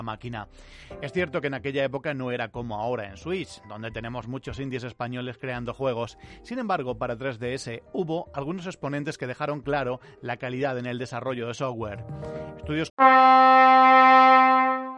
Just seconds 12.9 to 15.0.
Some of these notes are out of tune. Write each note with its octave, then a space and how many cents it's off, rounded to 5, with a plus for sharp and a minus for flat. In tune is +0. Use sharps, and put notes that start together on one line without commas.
C4 -5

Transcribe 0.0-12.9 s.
máquina. Es cierto que en aquella época no era como ahora en Switch, donde tenemos muchos indies españoles creando juegos. Sin embargo, para 3DS hubo algunos exponentes que dejaron claro la calidad en el desarrollo de software. Estudios